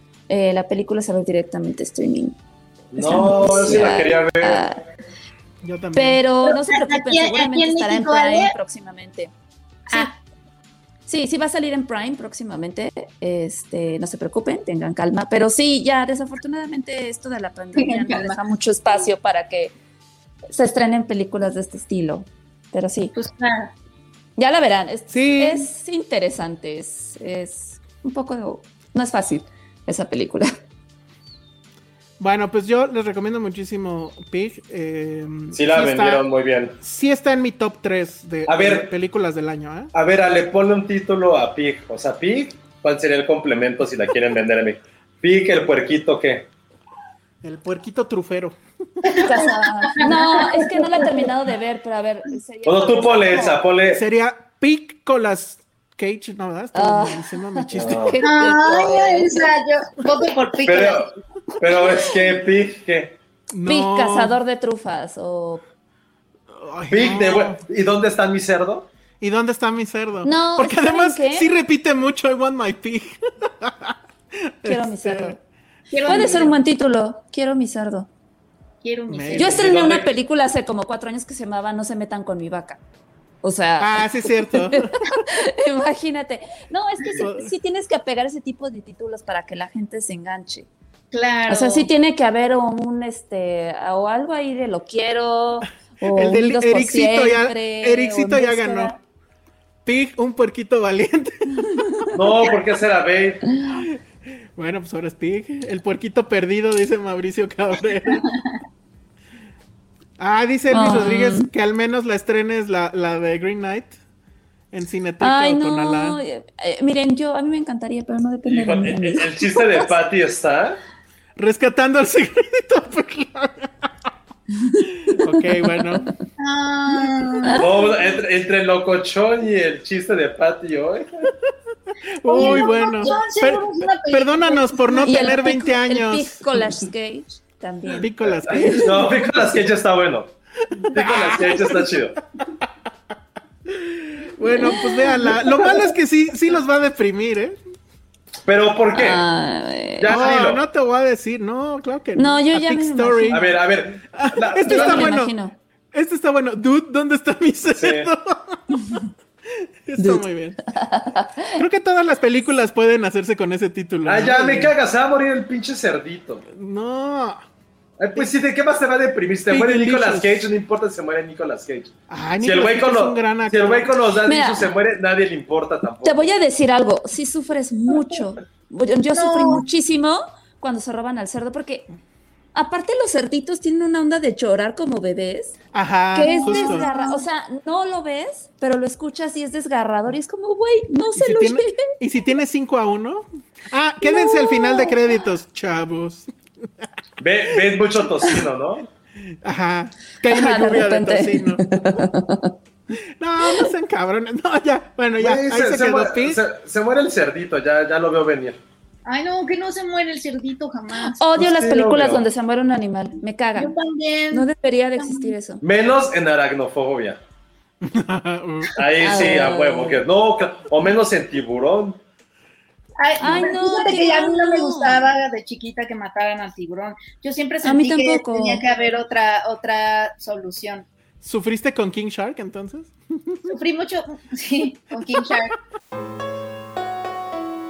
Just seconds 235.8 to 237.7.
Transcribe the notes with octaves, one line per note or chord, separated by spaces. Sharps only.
A2 G#3 C5
C#5
F#4
F#4
E4